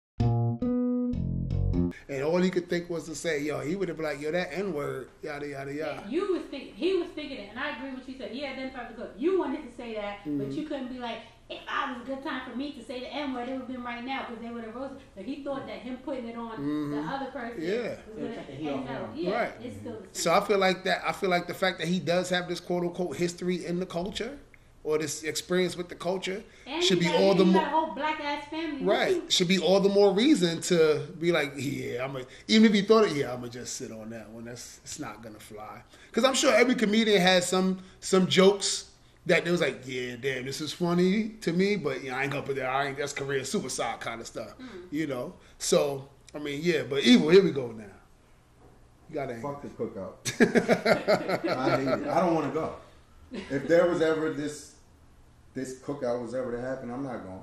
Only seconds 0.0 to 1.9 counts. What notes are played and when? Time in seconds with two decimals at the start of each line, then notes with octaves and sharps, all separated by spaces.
0.20 A#2
0.62 B3
1.13 F1
1.50 F#1
1.73 F2